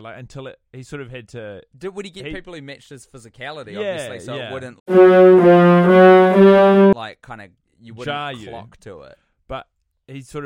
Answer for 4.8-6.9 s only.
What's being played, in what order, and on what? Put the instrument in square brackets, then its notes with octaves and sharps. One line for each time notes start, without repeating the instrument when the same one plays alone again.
[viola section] F#3
F3
F#3
G3